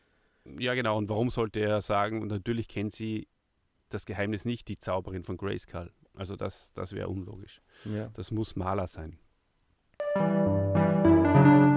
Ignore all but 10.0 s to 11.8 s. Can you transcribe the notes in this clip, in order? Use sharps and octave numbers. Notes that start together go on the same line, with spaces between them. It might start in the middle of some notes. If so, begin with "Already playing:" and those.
Already playing: D5
E3 G3
G2
E3 G3
F#2 E4
D4
C#3 F#3
D4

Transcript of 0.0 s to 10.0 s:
Ja, genau. Und warum sollte er sagen, und natürlich kennt sie das Geheimnis nicht, die Zauberin von Grayskull. Also das, das wäre unlogisch. Ja. Das muss Maler sein.